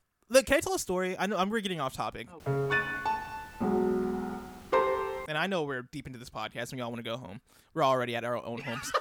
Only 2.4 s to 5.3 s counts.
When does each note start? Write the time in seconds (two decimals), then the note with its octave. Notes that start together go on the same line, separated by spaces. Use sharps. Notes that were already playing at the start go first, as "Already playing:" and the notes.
2.46 C#3
2.70 C#6 F#6 A6 D#7
3.06 A5
3.60 B1 F#3 G#3
4.72 G4 A4 C5 A#5 C6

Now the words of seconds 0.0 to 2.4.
Look, can I tell a story? I know I'm we're getting off topic, Oh.